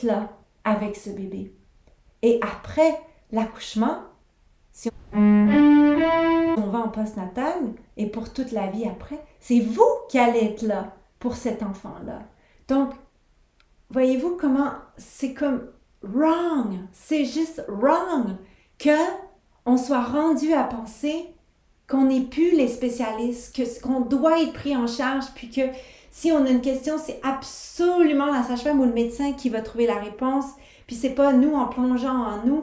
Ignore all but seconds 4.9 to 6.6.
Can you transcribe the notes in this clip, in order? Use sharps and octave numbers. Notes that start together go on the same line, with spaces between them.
G#3
D4
E4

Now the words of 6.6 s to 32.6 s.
on va en postnatal et pour toute la vie après, c'est vous qui allez être là pour cet enfant-là. Donc, voyez-vous comment c'est comme wrong, c'est juste wrong que on soit rendu à penser qu'on n'est plus les spécialistes, qu'on doit être pris en charge, puis que si on a une question, c'est absolument la sage-femme ou le médecin qui va trouver la réponse, puis c'est pas nous en plongeant en nous